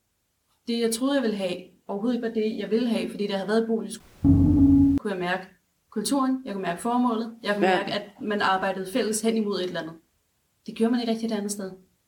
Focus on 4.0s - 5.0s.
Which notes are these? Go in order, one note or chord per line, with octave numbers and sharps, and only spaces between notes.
F#1 E2 C#3 C#4
C#4
D4
C#4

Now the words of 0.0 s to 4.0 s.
det, jeg troede, jeg ville have, overhovedet ikke var det, jeg ville have, fordi da jeg havde været i Bolig, så